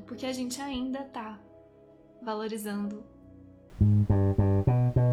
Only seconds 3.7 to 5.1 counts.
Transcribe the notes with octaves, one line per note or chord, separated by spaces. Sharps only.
G#2
G2
G2
B2
B2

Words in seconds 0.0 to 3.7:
Porque a gente ainda tá valorizando